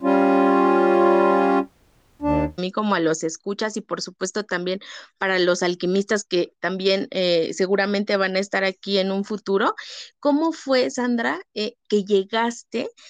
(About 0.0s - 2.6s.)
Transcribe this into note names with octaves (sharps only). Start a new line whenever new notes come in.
G3 C#4 F4
D#2 D4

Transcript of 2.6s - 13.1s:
mí como a los escuchas y por supuesto también para los alquimistas que también eh, seguramente van a estar aquí en un futuro. ¿Cómo fue, Sandra, eh, que llegaste,